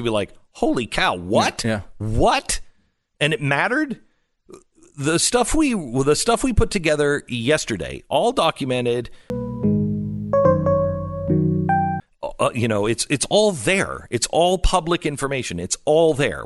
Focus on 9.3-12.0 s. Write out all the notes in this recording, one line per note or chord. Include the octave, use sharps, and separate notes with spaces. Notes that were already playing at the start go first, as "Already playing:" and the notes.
Already playing: C2 B2 G3 A#3 B4
A#1 G#2 D#3 G#3
C#5
G1 F#2 D#3 C5
C#5
F#2 D#3 F#3
G5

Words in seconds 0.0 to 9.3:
You'd be like, "Holy cow! What? Yeah. What?" And it mattered. The stuff we the stuff we put together yesterday, all documented.